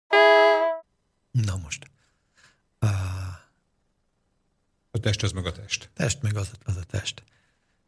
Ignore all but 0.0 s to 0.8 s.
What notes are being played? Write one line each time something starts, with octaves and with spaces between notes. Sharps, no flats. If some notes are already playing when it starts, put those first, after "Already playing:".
E4 G#4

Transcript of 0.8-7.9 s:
Na most. Uh, A test az meg a test. test meg az, az a test.